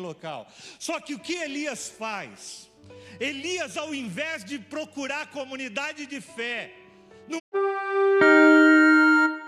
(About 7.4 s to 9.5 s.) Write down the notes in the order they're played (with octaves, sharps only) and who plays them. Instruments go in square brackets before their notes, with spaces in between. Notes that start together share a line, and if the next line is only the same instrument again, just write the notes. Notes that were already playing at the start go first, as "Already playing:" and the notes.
[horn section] G4
[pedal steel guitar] D#4 [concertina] F6